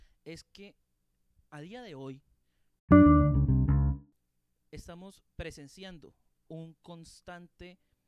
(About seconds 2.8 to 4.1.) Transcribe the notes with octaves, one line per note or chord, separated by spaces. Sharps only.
F#2 F#3 D4
D#2 D#3
D2 D3
C#2 C#3
C2 C3
C#2 C#3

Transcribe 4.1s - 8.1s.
estamos presenciando un constante